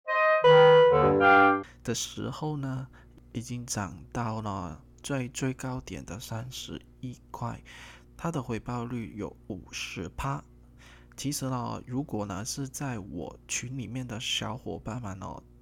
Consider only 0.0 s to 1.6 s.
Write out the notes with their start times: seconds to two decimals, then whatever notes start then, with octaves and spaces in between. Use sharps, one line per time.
0.07 C5 D#5
0.44 D#3 B4
0.87 D#2 D3
1.03 G2
1.20 D4 F5 G5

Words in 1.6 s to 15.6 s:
的时候呢，已经涨到了。最最高点的三十一块，它的回报率有五十趴。其实呢，如果呢是在我群里面的小伙伴们哦，